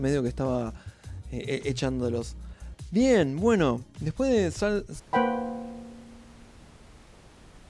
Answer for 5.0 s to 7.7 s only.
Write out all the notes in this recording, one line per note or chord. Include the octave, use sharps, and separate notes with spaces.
A#3 B4 C5 F#5 G5 B5